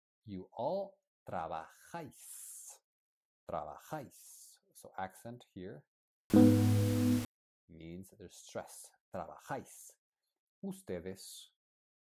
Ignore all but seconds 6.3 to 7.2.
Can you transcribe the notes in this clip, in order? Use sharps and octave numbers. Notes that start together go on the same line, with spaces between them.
G#2 B3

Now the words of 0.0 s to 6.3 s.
You all trabajáis. trabajáis. So accent here